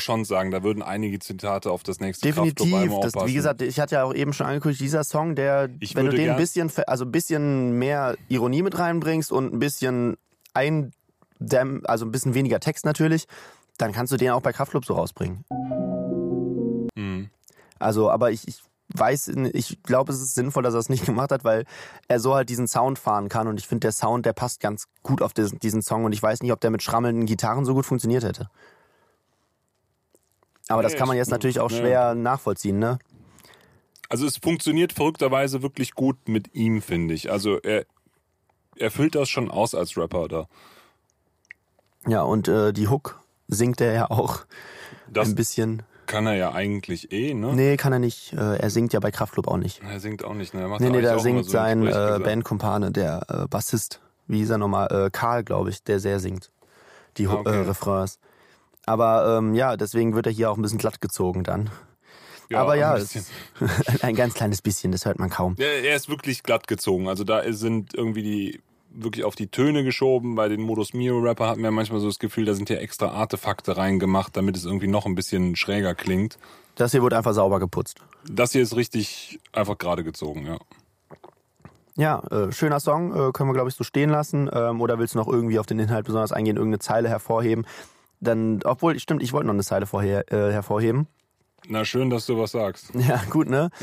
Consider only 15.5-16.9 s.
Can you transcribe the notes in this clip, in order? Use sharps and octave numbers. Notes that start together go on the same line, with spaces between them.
C3 F#5
D#5
F#3
D#5
C3
F4
C3 F#4
A#3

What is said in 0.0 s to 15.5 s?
doch schon sagen, da würden einige Zitate auf das nächste Definitiv. Das, wie gesagt, ich hatte ja auch eben schon angekündigt, dieser Song, der, Ich wenn du den ein bisschen, also ein bisschen mehr Ironie mit reinbringst und ein bisschen eindämmen, also ein bisschen weniger Text natürlich, dann kannst du den auch bei Kraftclub so rausbringen.